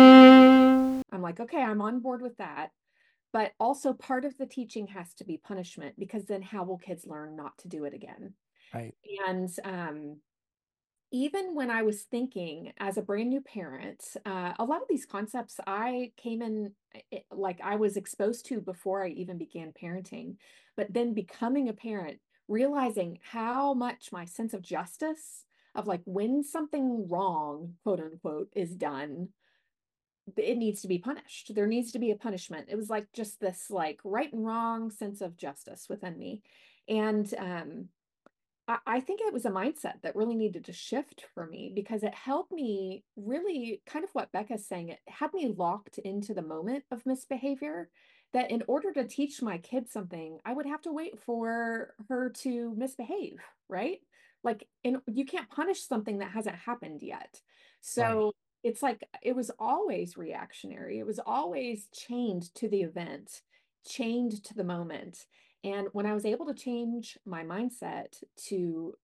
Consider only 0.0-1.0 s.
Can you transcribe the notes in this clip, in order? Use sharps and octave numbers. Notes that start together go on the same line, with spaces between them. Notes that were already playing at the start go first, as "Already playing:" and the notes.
Already playing: C4